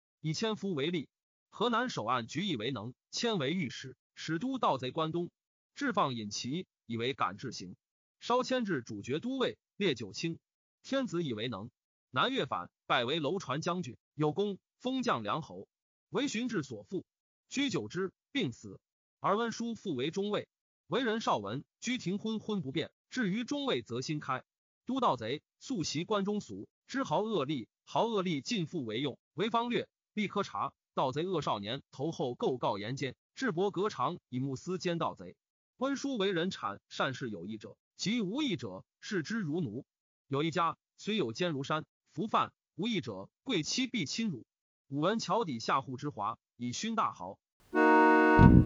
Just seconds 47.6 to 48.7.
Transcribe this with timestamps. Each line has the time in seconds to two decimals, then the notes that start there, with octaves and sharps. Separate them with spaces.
47.75 A#3 D#4 F#4
48.39 F1 B1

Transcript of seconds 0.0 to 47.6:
以千夫为例，河南守岸举以为能，迁为御史，使都盗贼关东。置放尹齐，以为敢治行。稍迁至主角都尉，列九卿。天子以为能。南越反，拜为楼船将军，有功，封将梁侯。为荀至所附，居久之，病死。而温书复为中尉，为人少文，居庭昏昏不变。至于中尉，则心开。都盗贼素习关中俗，知豪恶吏，豪恶吏尽复为用。为方略，立科察。盗贼恶少年，头后构告言奸，智伯格长以目私奸盗贼。温书为人产，善事有义者，及无义者，视之如奴。有一家虽有奸如山，服犯无义者，贵妻必亲辱。武闻桥底下户之华，以勋大豪，